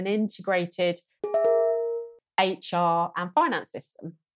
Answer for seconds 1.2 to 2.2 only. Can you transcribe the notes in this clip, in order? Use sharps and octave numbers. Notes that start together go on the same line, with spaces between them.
G#4
E5
A#4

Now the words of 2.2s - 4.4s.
HR and finance system.